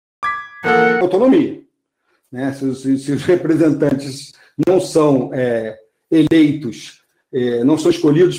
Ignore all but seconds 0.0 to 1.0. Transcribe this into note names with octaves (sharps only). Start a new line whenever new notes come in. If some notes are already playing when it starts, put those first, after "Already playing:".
D6 G#6 B6
F3 A#3 A4 A#4 F#5